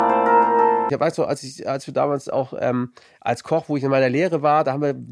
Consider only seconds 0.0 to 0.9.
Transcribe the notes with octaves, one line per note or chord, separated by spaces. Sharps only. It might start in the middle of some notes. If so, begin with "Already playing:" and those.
Already playing: A#2 A3 C4 E4 D5
C5
A#4
A#4
A4